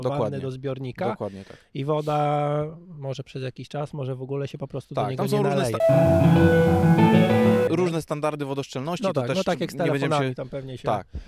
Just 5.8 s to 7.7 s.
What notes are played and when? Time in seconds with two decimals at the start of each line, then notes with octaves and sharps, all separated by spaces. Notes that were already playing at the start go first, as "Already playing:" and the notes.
Already playing: E5
5.89 C#3 E3
6.05 F#2
6.20 C#3 E3
6.35 F#2 B4
6.52 E3
6.67 F#2
6.82 E3
6.98 A2 A4
7.14 F#3 C#5
7.29 A2 B4
7.45 F#3